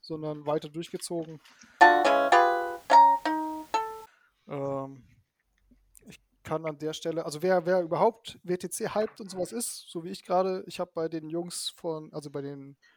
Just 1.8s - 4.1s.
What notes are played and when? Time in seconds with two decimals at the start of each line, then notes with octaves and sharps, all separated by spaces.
1.81 D3 F4 F#4 A5
2.05 C#3 E3 G#3 C#4
2.32 F4 G4 G#4 B4
2.90 C#4 F5 A#5
3.25 D#4
3.74 A4